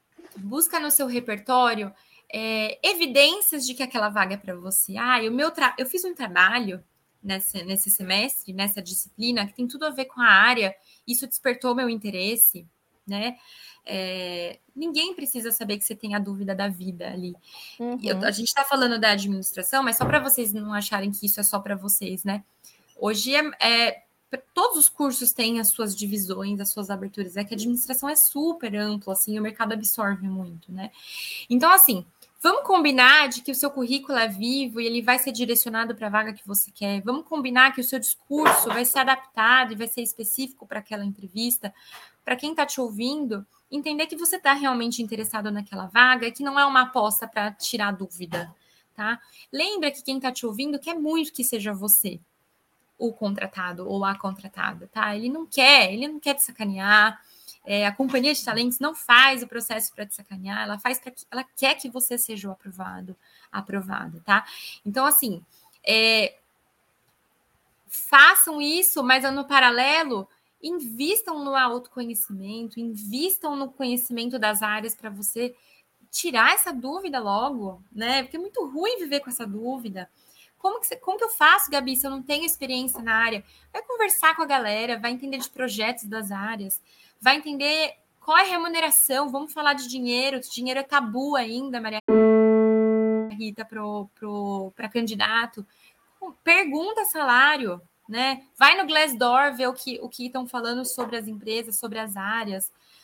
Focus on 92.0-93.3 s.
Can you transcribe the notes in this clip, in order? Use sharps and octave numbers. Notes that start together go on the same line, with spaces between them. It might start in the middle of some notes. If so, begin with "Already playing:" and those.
A3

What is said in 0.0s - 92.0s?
busca no seu repertório é, evidências de que aquela vaga é para você. Ah, o meu eu fiz um trabalho nesse, nesse semestre, nessa disciplina, que tem tudo a ver com a área. Isso despertou meu interesse, né? É, ninguém precisa saber que você tem a dúvida da vida ali. Uhum. Eu, a gente está falando da administração, mas só para vocês não acharem que isso é só para vocês, né? Hoje é, é, todos os cursos têm as suas divisões, as suas aberturas. É que a administração é super ampla, assim, o mercado absorve muito, né? Então, assim, Vamos combinar de que o seu currículo é vivo e ele vai ser direcionado para a vaga que você quer. Vamos combinar que o seu discurso vai ser adaptado e vai ser específico para aquela entrevista. Para quem está te ouvindo, entender que você está realmente interessado naquela vaga e que não é uma aposta para tirar dúvida, tá? Lembra que quem está te ouvindo quer muito que seja você o contratado ou a contratada, tá? Ele não quer, ele não quer te sacanear é, a companhia de talentos não faz o processo para te sacanear, ela faz para que ela quer que você seja o aprovado, aprovada, tá? Então, assim, é, façam isso, mas no paralelo, invistam no autoconhecimento, invistam no conhecimento das áreas para você tirar essa dúvida logo, né? Porque é muito ruim viver com essa dúvida. Como que, como que eu faço, Gabi, se eu não tenho experiência na área? Vai conversar com a galera, vai entender de projetos das áreas, vai entender qual é a remuneração, vamos falar de dinheiro, dinheiro é tabu ainda, Maria